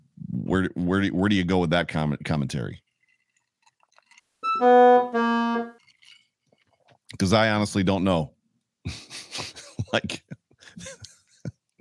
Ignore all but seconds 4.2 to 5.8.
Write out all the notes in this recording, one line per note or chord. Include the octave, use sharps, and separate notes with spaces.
E6
B3
A#3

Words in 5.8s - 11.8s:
Cuz I honestly don't know. like